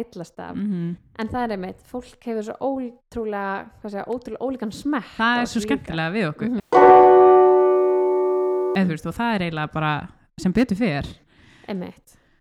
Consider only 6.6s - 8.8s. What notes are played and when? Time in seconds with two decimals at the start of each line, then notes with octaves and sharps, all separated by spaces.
6.72 D4 F#4 B4